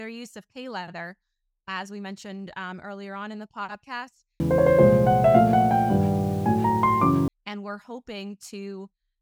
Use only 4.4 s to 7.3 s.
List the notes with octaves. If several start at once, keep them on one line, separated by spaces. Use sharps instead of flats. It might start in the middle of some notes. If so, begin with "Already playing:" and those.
Already playing: E2 C#3 E3 G#3
C5
C#5
C5
C2 A#2 F3 G#3 C5
F#5
E5
A#2 F3 A3 F5
F#5
G5
G2 D#3 G3
A2 F#3 A3 G#5
A#5
C6
F#2 C#3 E3 D6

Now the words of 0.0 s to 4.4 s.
their use of K leather, as we mentioned um, earlier on in the podcast.